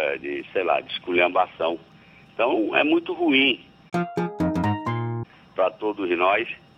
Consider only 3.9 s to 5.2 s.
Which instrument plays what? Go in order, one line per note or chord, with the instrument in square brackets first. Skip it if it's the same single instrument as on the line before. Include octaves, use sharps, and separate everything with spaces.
[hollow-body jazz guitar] F3 [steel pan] F5
[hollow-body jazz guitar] F3 [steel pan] G#4
[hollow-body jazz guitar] F2 [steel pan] D#4
[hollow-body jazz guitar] F2
[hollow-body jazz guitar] G#2 [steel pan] A#5
[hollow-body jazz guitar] A#2 [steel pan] C6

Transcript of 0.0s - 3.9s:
de, sei lá, de esculhambação. Então é muito ruim